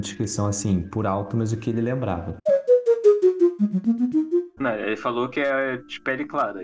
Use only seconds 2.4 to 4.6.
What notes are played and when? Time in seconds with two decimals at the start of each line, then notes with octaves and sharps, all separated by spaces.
2.46 D#5
2.50 C#5
2.68 B4
2.87 A#4
3.04 G#4
3.22 F#4
3.40 F4
3.59 G#3
3.72 F#3
3.85 A#3
3.99 B3
4.13 D#4
4.32 F4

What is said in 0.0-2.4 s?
descrição assim, por alto, mas o que ele lembrava.